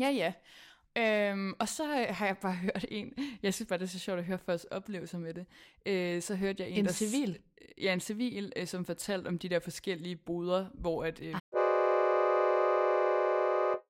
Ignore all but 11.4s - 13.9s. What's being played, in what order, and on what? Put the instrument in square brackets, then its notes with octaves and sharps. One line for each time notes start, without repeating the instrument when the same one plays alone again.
[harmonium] F#4 G#4 B4 C5 D5 D#5